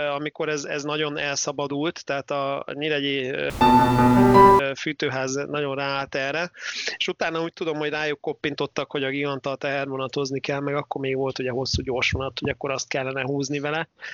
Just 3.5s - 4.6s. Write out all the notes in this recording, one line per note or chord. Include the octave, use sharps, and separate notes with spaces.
B2 A5
B2
B2
G3
G3 B5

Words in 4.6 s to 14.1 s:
fűtőház nagyon ráállt erre, és utána úgy tudom, hogy rájuk koppintottak, hogy a giganta tehervonatozni kell, meg akkor még volt ugye hosszú gyorsvonat, hogy akkor azt kellene húzni vele.